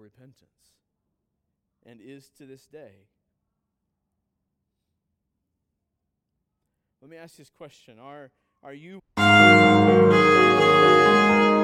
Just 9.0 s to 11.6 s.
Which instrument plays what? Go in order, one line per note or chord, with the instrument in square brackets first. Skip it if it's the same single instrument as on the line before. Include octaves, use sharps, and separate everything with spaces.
[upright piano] G#2 [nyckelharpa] F5
[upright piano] D#3 F#3
G#2
D#3 F#3
[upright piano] D#3 [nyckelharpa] G#4
[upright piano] A#3 C#4 F#4
[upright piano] D#3 [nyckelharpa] G#4
[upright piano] A#3 C#4 F#4
G#3
D#4 A#4